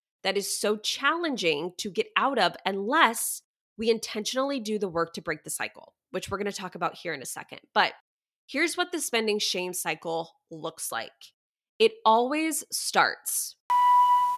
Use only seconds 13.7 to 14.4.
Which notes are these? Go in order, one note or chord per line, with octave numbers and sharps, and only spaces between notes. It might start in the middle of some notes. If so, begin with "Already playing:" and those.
Already playing: B5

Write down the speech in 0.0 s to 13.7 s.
that is so challenging to get out of unless we intentionally do the work to break the cycle, which we're going to talk about here in a second. But here's what the spending shame cycle looks like it always starts